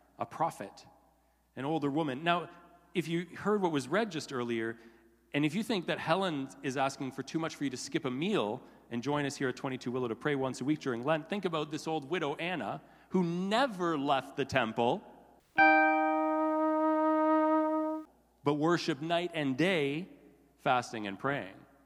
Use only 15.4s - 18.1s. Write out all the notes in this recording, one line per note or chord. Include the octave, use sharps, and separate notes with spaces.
D#4 G5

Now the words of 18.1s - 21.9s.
but worshiped night and day, fasting and praying.